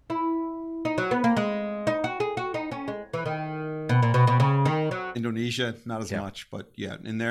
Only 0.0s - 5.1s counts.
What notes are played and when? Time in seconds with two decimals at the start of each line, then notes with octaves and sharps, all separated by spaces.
0.10 E4
0.85 D#4
0.98 F#3
1.11 B3
1.24 A#3
1.37 G#3
1.87 D#4
2.04 F#4
2.20 G#4
2.37 F#4
2.54 D#4
2.71 C#4
2.88 G#3
3.13 E3
3.26 D#3
3.89 B2
4.02 A#2
4.14 B2
4.27 B2
4.40 C#3
4.65 D#3
4.91 F#3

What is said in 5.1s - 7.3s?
Indonesia, not as yeah. much, but yeah, in there.